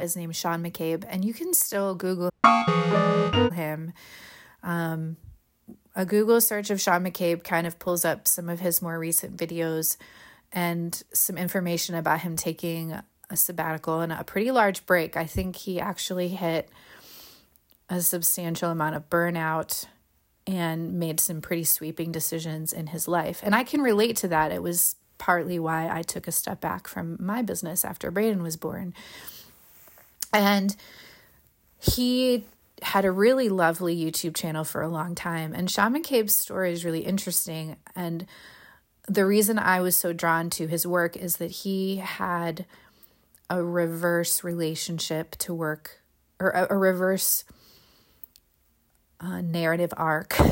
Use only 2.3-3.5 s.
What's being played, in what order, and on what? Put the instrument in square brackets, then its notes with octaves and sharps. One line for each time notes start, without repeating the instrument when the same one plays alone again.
[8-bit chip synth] A#3 G5 A5 [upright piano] F5 C#6 D#6
[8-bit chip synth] E3 F3 G#4
[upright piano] G#3 D5
[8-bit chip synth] G2 [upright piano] B3 A#4 F7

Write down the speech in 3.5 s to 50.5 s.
him. Um, a Google search of Sean McCabe kind of pulls up some of his more recent videos and some information about him taking a sabbatical and a pretty large break. I think he actually hit a substantial amount of burnout and made some pretty sweeping decisions in his life. And I can relate to that. It was partly why I took a step back from my business after Braden was born. And he had a really lovely YouTube channel for a long time. And Sean McCabe's story is really interesting. And the reason I was so drawn to his work is that he had a reverse relationship to work, or a, a reverse uh, narrative arc